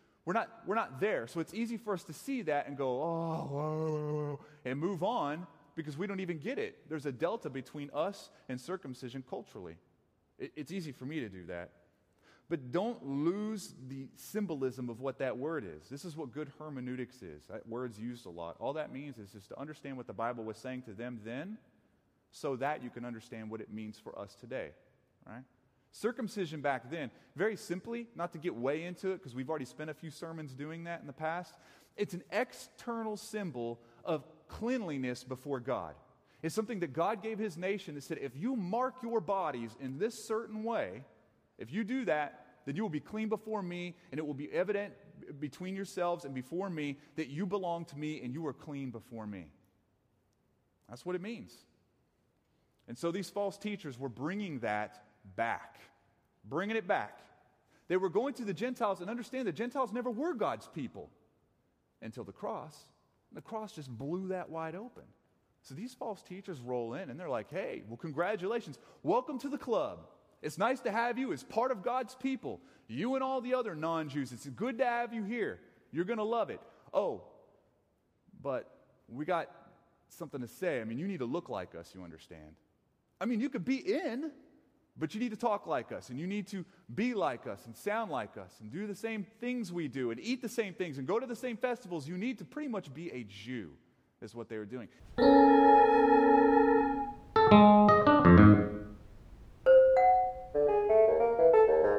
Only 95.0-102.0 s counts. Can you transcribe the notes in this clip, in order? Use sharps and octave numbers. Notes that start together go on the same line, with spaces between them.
B3 C#4 A4 A#4 G#5
A4
G#3
D#5
D4
F2
G#2
C5
F#5
D3
G#4
A3
D#2
A#3
E3
A4
D#2
G#2